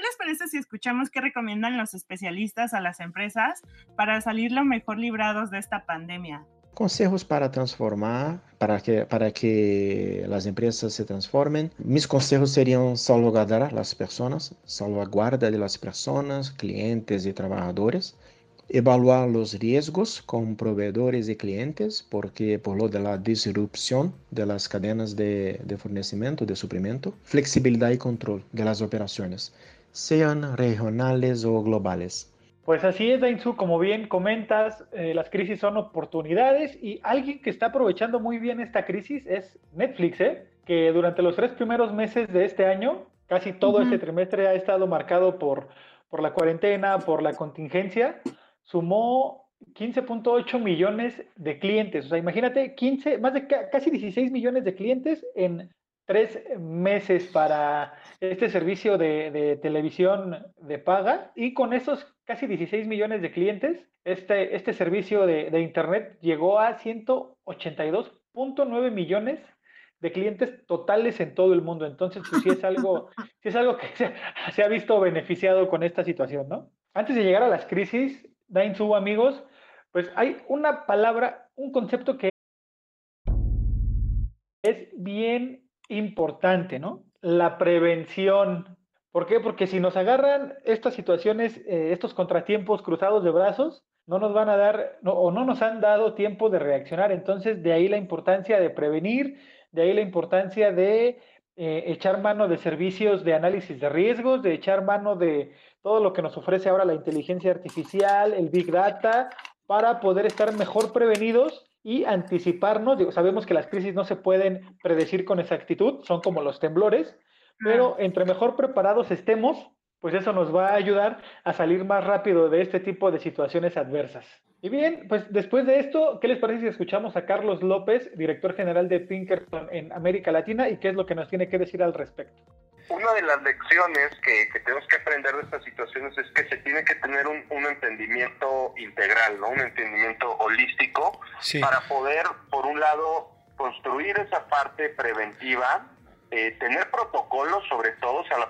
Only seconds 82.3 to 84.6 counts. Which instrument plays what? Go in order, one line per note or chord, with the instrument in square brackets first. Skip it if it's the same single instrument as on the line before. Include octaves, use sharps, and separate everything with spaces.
[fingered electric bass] E1 A1